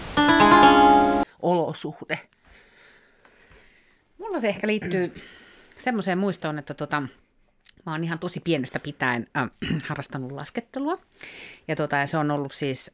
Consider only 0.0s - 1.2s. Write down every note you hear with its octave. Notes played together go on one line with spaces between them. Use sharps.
D4
E4
G#3
F4
C#4